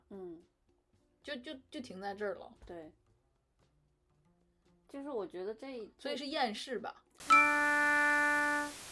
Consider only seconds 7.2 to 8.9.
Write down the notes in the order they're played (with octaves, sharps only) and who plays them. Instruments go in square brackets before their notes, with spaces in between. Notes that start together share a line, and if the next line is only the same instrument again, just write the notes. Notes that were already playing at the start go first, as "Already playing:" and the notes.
[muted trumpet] D4 [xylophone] E6 D7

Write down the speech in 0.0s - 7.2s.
嗯，就就就停在这儿了，对，就是我觉得这所以是厌世吧，